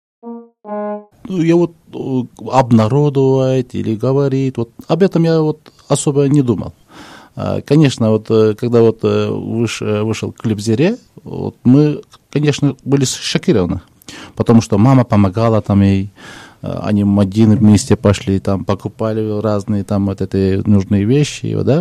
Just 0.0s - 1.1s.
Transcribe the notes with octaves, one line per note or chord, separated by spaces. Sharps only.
A#3
G#3